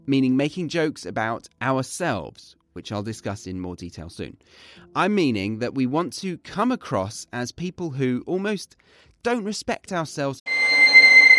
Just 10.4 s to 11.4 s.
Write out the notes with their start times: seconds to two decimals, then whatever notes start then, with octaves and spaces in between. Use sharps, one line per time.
10.51 C7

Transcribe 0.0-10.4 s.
meaning making jokes about ourselves, which I'll discuss in more detail soon. I'm meaning that we want to come across as people who almost don't respect ourselves